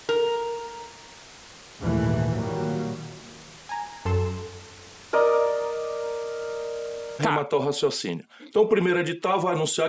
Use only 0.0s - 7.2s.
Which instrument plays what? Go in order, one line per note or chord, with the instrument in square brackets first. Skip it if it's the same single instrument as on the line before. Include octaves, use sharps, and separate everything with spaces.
[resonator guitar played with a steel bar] A#4
[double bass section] A#1 D#2 G#2 E3 A3
A#2 D#3 F#3 G3 A#3
[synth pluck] G#5 A#5
F#2 A4 C6 E7
[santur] A#4 D5 D#5